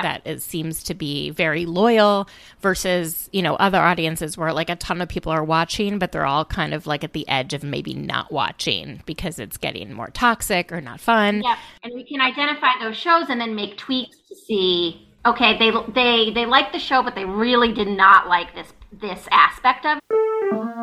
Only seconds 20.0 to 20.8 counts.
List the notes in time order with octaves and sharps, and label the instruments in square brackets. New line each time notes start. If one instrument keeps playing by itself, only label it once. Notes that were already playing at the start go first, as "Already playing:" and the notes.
[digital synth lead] A4
G4
A3
A#3